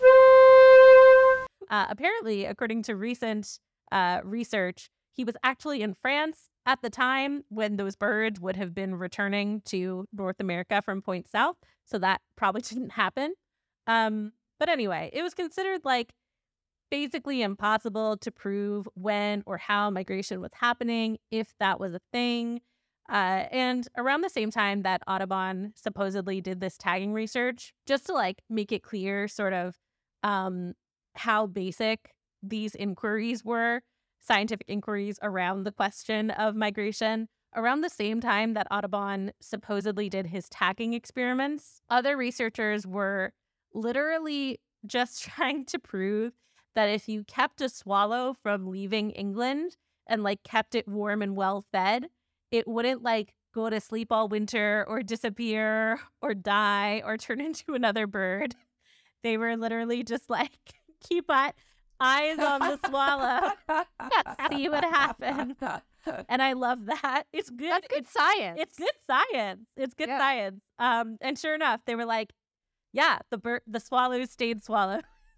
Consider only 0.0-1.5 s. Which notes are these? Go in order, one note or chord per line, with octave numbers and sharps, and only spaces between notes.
C5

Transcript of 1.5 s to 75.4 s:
uh, apparently, according to recent uh, research, he was actually in France at the time when those birds would have been returning to North America from Point South. So that probably didn't happen. Um, but anyway, it was considered like basically impossible to prove when or how migration was happening, if that was a thing. Uh, and around the same time that Audubon supposedly did this tagging research, just to like make it clear, sort of um, how basic these inquiries were, scientific inquiries around the question of migration. Around the same time that Audubon supposedly did his tagging experiments, other researchers were literally just trying to prove that if you kept a swallow from leaving England and like kept it warm and well fed, it wouldn't like go to sleep all winter or disappear or die or turn into another bird. They were literally just like, keep eyes on the swallow, see what happens. And I love that. It's good. That's good it's, science. It's good science. It's good Yeah. science. Um, and sure enough, they were like, yeah, the bird, the swallow stayed swallow.